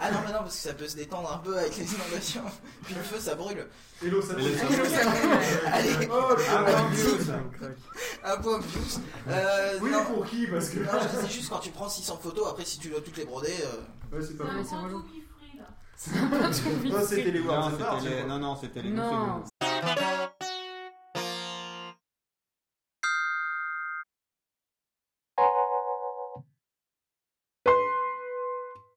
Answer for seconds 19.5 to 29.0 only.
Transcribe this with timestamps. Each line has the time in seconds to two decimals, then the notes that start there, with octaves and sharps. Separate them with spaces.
19.61 C3 D#4 F#4
19.82 E3 B3
19.96 F#3 C#4 C#5
20.41 F#4
21.15 F3 A#3 F4
23.03 D#6 F6 G6 C7
25.38 B4 C#5 F#5 G#5 A#5 C6
27.66 B4 C6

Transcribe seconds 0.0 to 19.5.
Ah non, mais non, parce que ça peut se détendre un peu avec les inondations. Puis le feu, ça brûle. Et l'eau, ça brûle. Et l'eau, ça brûle. Allez, Oh, un point views. Euh, Oui, non. mais pour qui? Parce que. Non, je disais juste quand tu prends 600 photos, après si tu dois toutes les broder. euh, Ouais, c'est pas Ah, bon. Toi, c'était les Worlds Non, Apart, non, non, c'était les Non.